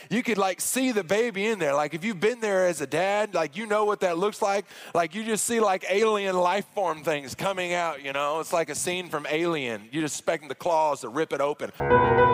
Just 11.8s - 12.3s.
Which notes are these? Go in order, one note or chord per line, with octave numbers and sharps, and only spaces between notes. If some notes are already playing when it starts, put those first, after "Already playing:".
Already playing: C#2
B2 B4
A#4
B4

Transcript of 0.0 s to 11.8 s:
You could like see the baby in there. Like if you've been there as a dad, like you know what that looks like. Like you just see like alien life form things coming out, you know? It's like a scene from Alien. You're just expecting the claws to rip it open.